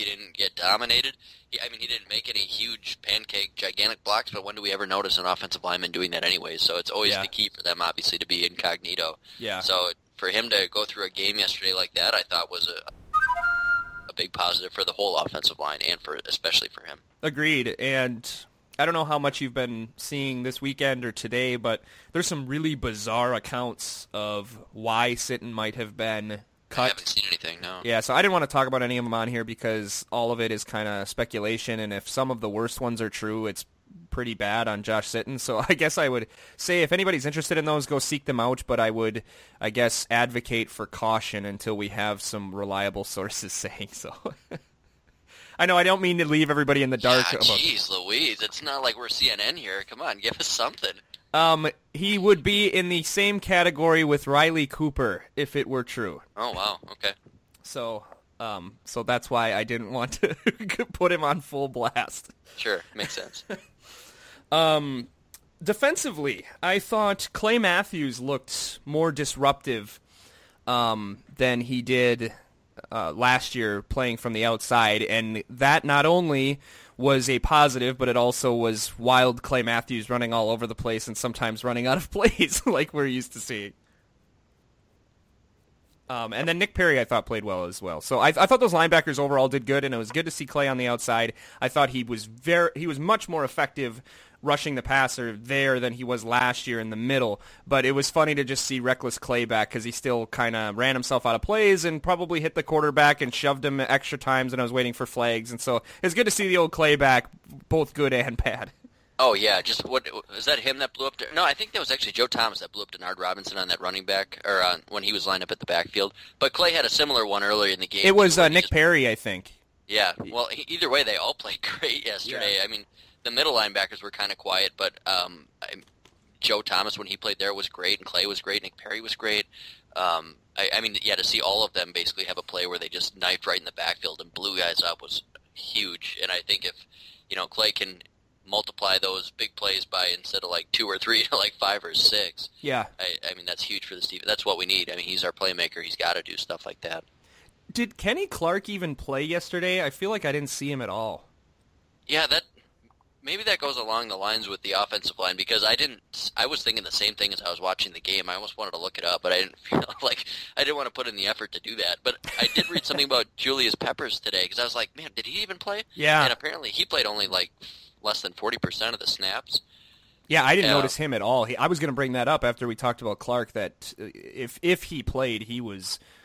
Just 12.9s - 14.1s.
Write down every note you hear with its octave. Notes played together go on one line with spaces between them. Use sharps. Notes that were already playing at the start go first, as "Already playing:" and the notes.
D#6
G6
B5
F5
F6